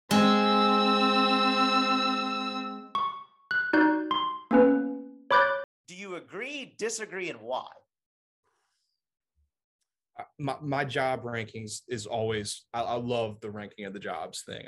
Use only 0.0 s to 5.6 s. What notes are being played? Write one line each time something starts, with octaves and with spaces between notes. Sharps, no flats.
G#3 C4 E6
C#6
F#6
D#4 F#4 D5 F#6 G6
C6
A#3 B3 C#4 B4
C#5 B5 D6 F#6 G6 A6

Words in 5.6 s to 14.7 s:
Do you agree, disagree, and why?" my, my job rankings is always I, I love the ranking of the jobs thing.